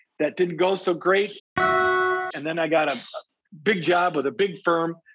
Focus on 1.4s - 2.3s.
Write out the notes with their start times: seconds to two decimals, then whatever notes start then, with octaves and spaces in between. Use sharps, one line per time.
1.58 F#4 E5